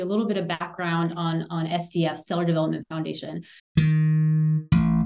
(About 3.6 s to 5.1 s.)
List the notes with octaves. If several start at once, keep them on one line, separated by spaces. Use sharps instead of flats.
D#3
A1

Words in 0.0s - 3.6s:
little bit of background on, on SDF, Stellar Development Foundation.